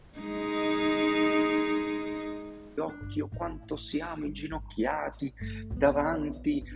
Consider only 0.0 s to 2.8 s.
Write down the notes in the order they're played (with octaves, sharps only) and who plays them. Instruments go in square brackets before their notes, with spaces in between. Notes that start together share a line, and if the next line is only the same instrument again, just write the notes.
[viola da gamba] G#3 D#4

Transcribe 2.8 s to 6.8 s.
occhi o quanto siamo inginocchiati davanti